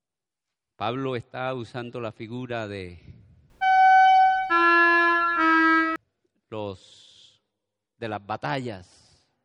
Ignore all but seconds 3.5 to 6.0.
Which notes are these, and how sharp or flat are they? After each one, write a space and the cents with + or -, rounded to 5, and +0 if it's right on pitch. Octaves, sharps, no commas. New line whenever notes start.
F#5 +40
F4 -40
E4 -35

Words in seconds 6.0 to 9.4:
los de las batallas